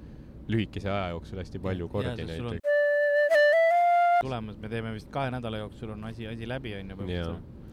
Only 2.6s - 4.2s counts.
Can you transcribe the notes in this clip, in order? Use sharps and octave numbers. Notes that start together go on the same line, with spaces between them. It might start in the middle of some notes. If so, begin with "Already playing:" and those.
D5
E5
D5
E5
F5